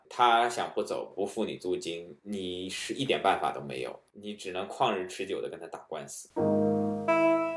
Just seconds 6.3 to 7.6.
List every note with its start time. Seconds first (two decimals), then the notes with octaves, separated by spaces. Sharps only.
6.36 G#2 D#3 A#3 D#4
7.08 E4